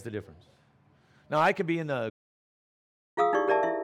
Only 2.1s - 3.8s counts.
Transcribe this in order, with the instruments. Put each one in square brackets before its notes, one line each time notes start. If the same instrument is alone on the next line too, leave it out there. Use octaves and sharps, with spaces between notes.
[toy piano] F4 G#4 F5 D#6 E6
D#4 E4 G4 D5 C#6
G4 A#4 D5 E5 A5
E4 E5